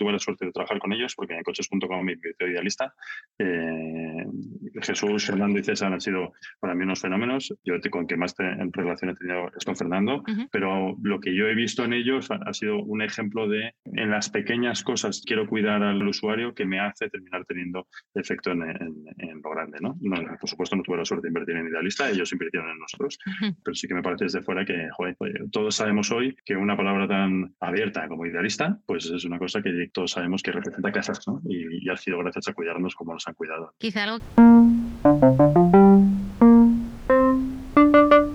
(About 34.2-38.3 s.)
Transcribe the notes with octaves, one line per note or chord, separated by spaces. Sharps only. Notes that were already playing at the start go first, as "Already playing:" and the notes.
A#3
D3
C3
D3
F3
G3
A#3
C4
D4
D4
D4